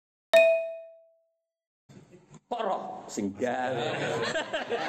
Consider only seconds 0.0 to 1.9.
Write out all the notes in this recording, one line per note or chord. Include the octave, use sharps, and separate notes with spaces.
E5 D#7